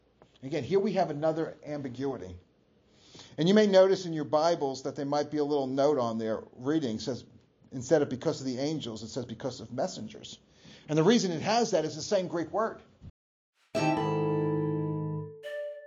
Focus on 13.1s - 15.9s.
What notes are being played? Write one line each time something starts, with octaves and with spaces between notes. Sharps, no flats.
D#3 C4 E4 G4 E5 A5
G#2 D#3 A4 B5
D5